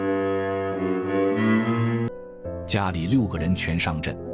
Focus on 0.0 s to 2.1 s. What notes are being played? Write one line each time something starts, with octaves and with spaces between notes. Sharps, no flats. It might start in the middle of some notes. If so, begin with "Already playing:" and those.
Already playing: G2
F#2
G2
A2
A#2